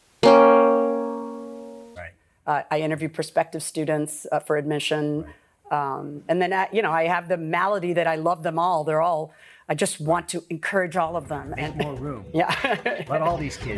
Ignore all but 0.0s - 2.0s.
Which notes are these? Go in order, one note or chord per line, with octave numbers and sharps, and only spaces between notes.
A#3 C#4 G5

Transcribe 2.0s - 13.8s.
Right. right. Uh, I interview prospective students uh, for admission. Right. Um, and then, uh, you know, I have the malady that I love them all. They're all I just want to encourage all of them. Make and more room. Yeah. Let all these kids.